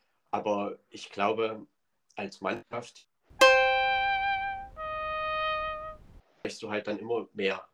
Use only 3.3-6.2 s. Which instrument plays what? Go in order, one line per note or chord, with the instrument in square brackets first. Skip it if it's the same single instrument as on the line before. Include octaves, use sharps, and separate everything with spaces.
[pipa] C5 [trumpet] G5
[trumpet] D#5